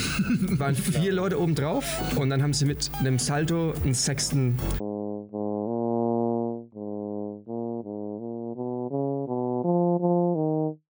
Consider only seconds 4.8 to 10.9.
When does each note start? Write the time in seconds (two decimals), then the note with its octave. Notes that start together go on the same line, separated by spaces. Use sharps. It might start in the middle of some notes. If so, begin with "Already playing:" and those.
Already playing: G#2
5.32 G#2
5.67 A#2
6.75 G#2
7.47 A#2
7.84 G#2
8.19 A#2
8.56 B2
8.91 C#3
9.27 B2
9.64 F3
10.00 F3
10.35 D#3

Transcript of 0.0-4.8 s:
waren vier Leute oben drauf. Und dann haben sie mit einem Salto einen sechsten